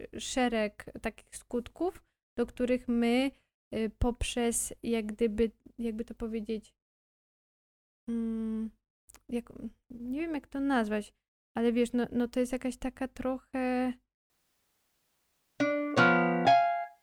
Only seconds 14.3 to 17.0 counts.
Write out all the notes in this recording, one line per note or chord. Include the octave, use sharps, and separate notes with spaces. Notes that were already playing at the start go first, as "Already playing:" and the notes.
D4
F3 B3 C#5
F5 G#5